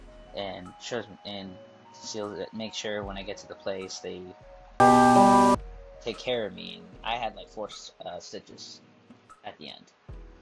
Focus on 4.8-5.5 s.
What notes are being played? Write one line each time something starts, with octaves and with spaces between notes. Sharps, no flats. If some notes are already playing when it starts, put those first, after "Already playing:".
Already playing: B2 G4
G3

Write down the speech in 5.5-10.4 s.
take care of me. And I had like four uh, stitches at the end.